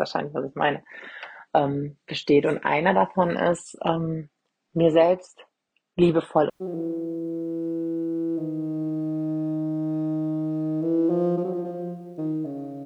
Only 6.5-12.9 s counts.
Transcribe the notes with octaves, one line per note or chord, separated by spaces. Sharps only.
F#3
F3
E3
D#3
E3
F3
F3
F#3
F3
F3
D#3
C#3